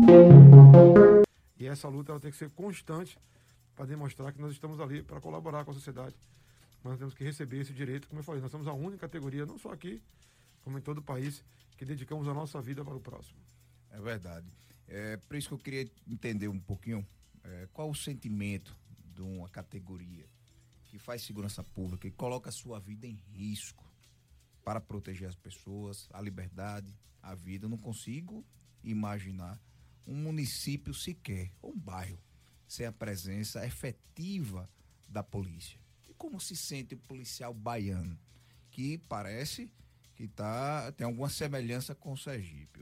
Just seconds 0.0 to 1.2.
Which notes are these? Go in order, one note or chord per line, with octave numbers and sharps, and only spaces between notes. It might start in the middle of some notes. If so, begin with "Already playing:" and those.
Already playing: A#3
F3
C#3
C#3
F3
G#3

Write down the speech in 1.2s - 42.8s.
E essa luta ela tem que ser constante para demonstrar que nós estamos ali para colaborar com a sociedade. Nós temos que receber esse direito, como eu falei, nós somos a única categoria, não só aqui, como em todo o país, que dedicamos a nossa vida para o próximo. É verdade. É por isso que eu queria entender um pouquinho é, qual o sentimento de uma categoria que faz segurança pública e coloca a sua vida em risco para proteger as pessoas, a liberdade, a vida. Eu não consigo imaginar um município sequer, ou um bairro, sem a presença efetiva da polícia. E como se sente o policial baiano, que parece que tá, tem alguma semelhança com o Sergipe.